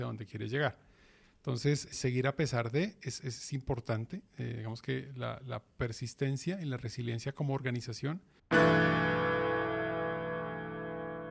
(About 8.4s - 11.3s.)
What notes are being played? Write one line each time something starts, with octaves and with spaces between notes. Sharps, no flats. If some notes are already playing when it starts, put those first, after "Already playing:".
B1 G2 E3 A3 F#6 A6